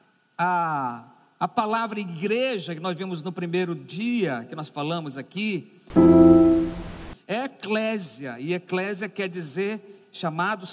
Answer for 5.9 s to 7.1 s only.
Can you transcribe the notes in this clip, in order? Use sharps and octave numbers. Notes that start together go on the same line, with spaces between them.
F2 E4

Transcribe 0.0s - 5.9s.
a, a palavra igreja que nós vimos no primeiro dia que nós falamos aqui,